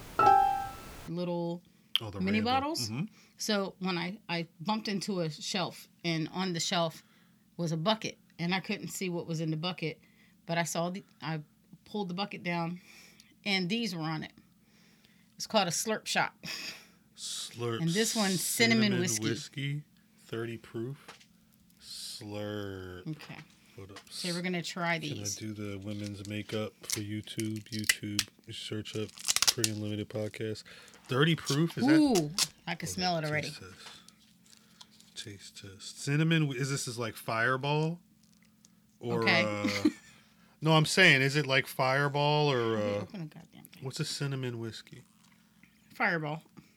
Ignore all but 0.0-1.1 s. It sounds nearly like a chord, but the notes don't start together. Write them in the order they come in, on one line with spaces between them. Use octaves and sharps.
E6 G#5 G5